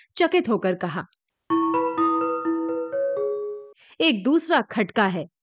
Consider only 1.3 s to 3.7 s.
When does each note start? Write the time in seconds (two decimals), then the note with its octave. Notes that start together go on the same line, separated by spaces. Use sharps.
1.50 E4 C#6
1.74 B4 B5
1.97 E4 D#6
2.21 B4
2.45 E4
2.69 B4
2.92 C#5
3.17 G#4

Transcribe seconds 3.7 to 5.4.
एक दूसरा खटका है।